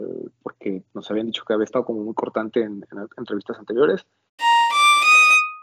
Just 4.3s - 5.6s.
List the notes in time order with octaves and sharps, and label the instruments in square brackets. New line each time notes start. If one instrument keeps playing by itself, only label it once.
[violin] A#5
D6
D#6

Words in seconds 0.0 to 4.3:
porque nos habían dicho que había estado como muy cortante en, en, entrevistas anteriores,